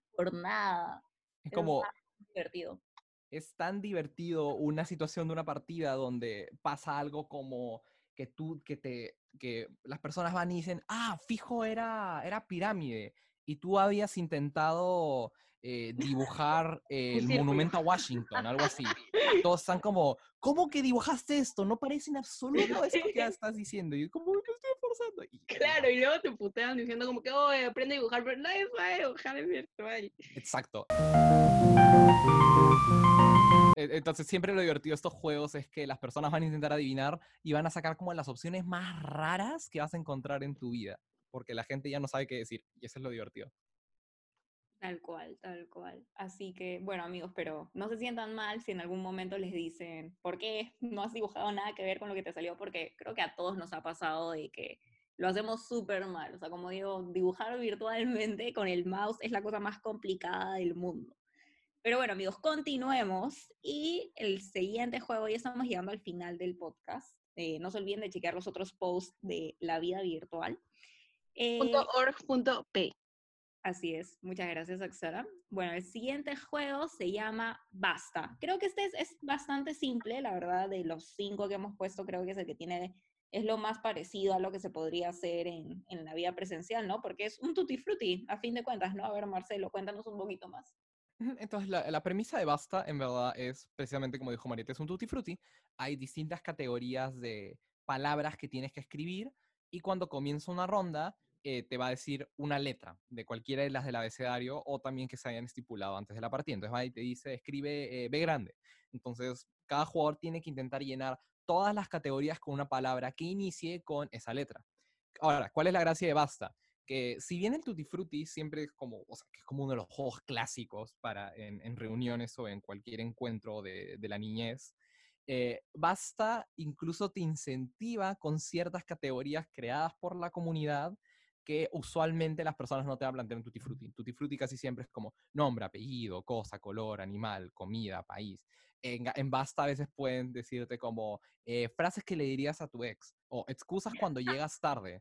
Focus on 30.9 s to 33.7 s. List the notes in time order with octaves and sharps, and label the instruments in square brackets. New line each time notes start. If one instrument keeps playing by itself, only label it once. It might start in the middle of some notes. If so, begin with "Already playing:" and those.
Already playing: [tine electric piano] D#2 D#5
D#3
D#2 F5
D#3
C2
A#2 F3
C2 G5
A#2 F3
D2 A#5
C3 D#3 D6
D2 C6
C3 D#3
C2 D6
A#2 F3
C2 C6
A#2 F3 A#5
C2 C6
A#2 F3 C6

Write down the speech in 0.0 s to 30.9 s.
por nada. Es como... divertido es tan divertido una situación de una partida donde pasa algo como que tú, que te, que las personas van y dicen, ah, fijo era, era pirámide. Y tú habías intentado eh, dibujar el monumento a Washington, algo así. Todos están como, ¿cómo que dibujaste esto? No parece en absoluto esto que estás diciendo. Y yo, como que estoy esforzando. Y, Claro, y luego te putean diciendo como que, oye, aprende a dibujar, pero nadie sabe dibujar en virtual. Exacto.